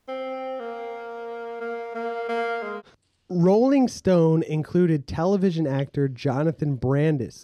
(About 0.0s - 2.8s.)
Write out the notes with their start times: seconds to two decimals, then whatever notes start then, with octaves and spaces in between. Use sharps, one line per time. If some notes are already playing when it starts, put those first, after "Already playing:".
0.08 C4
0.59 A#3
1.61 A#3
1.95 A#3
2.29 A#3
2.62 G#3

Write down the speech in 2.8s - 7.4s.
Rolling Stone included television actor Jonathan Brandis.